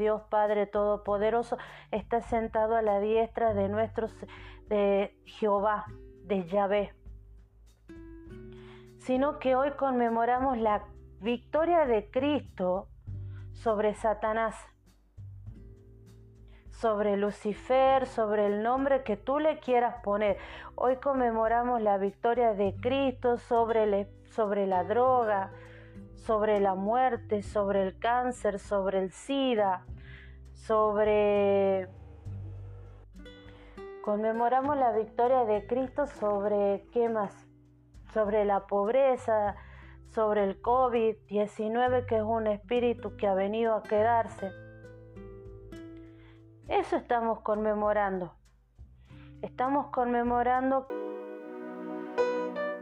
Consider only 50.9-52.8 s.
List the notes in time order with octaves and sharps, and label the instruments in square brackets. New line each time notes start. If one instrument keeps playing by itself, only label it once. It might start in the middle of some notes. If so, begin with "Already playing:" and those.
Already playing: [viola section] G#3 D#4 F#4 [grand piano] B4
[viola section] F#3 B3 D#4
[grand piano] B4
D5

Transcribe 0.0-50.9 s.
Dios Padre Todopoderoso, está sentado a la diestra de nuestro de Jehová, de Yahvé. Sino que hoy conmemoramos la victoria de Cristo sobre Satanás sobre Lucifer, sobre el nombre que tú le quieras poner. Hoy conmemoramos la victoria de Cristo sobre, sobre la droga, sobre la muerte, sobre el cáncer, sobre el SIDA, sobre... Conmemoramos la victoria de Cristo sobre, ¿qué más? Sobre la pobreza, sobre el COVID-19, que es un espíritu que ha venido a quedarse eso estamos conmemorando. Estamos conmemorando